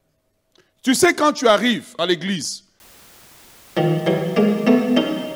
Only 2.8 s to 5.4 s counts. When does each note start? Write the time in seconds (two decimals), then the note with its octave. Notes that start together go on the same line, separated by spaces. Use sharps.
3.77 D#3 F3
4.06 E3 F#3
4.37 G#3 A#3
4.67 A3 B3
4.97 C#4 D#4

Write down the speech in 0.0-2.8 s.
Tu sais, quand tu arrives à l'église,